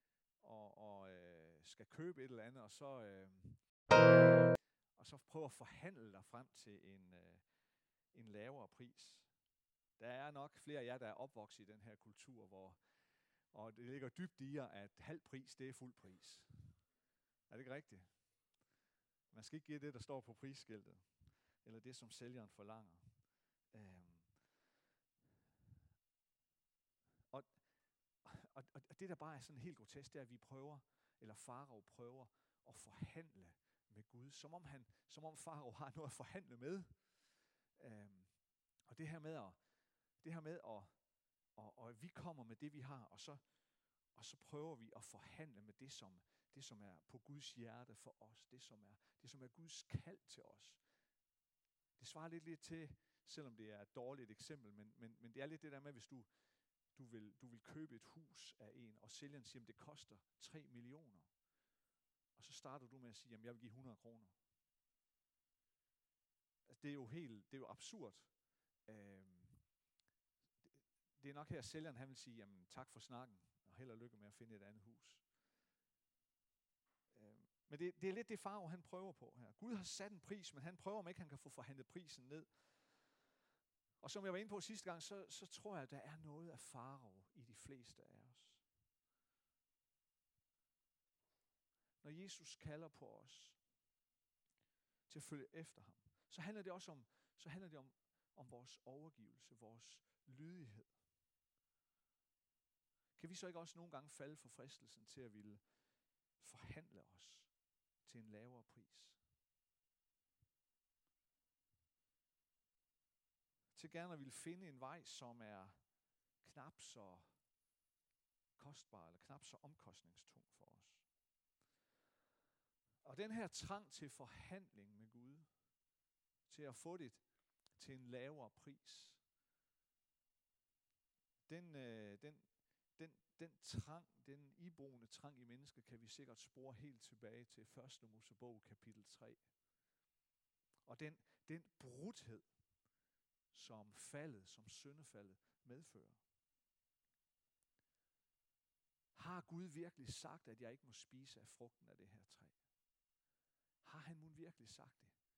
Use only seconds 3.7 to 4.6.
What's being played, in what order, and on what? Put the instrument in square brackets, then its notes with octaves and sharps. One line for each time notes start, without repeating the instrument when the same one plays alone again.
[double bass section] B2 E3 [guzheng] A#4 C5 D#5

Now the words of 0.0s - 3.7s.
og, og øh, skal købe et eller andet, og så, øh,